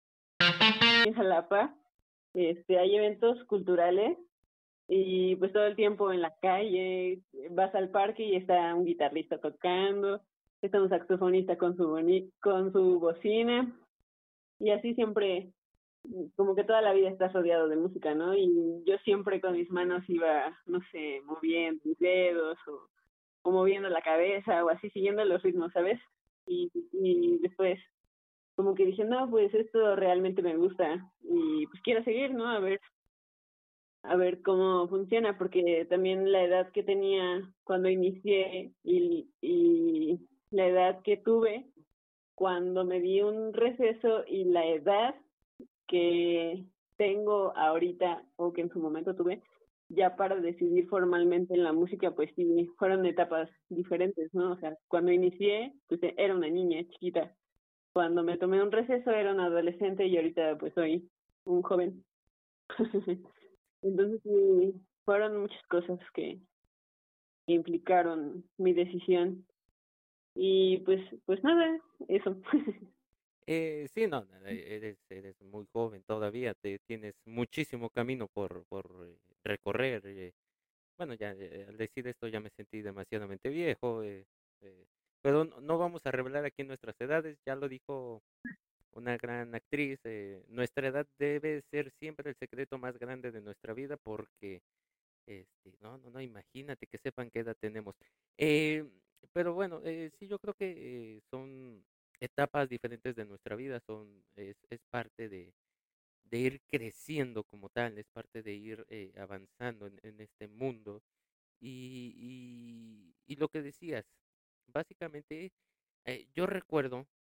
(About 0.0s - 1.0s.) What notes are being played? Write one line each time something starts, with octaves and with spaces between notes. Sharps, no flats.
F3
A3
A#3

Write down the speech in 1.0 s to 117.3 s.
en Jalapa, este, hay eventos culturales y pues todo el tiempo en la calle, vas al parque y está un guitarrista tocando, está un saxofonista con su, con su bocina y así siempre como que toda la vida estás rodeado de música, ¿no? Y yo siempre con mis manos iba, no sé, moviendo mis dedos o, moviendo la cabeza o así siguiendo los ritmos, ¿sabes? Y, y después como que dije, no, pues esto realmente me gusta y pues quiero seguir, ¿no? A ver, a ver cómo funciona, porque también la edad que tenía cuando inicié y, y la edad que tuve cuando me di un receso y la edad que tengo ahorita o que en su momento tuve ya para decidir formalmente en la música, pues sí, fueron etapas diferentes, ¿no? O sea, cuando inicié, pues era una niña chiquita. Cuando me tomé un receso era una adolescente y ahorita pues soy un joven. Entonces sí, fueron muchas cosas que implicaron mi decisión. Y pues, pues nada, eso. Eh, sí, no, eres, eres muy joven todavía, te tienes muchísimo camino por, por eh, recorrer. Eh. Bueno, ya eh, al decir esto ya me sentí demasiadamente viejo, pero no, vamos a revelar aquí nuestras edades, ya lo dijo una gran actriz, nuestra edad debe ser siempre el secreto más grande de nuestra vida porque, este, no, no, no, imagínate que sepan qué edad tenemos. pero bueno, sí, yo creo que son etapas diferentes de nuestra vida, son, es, es parte de, de ir creciendo como tal, es parte de ir eh, avanzando en, este mundo. Y, y, lo que decías, básicamente, eh, yo recuerdo,